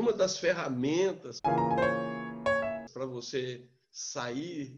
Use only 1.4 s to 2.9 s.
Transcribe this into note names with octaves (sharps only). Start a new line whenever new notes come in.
C#3 E3 A#3 F4 G#5
A#5
G#5
C5
C#5
C#5
E5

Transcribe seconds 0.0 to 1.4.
uma das ferramentas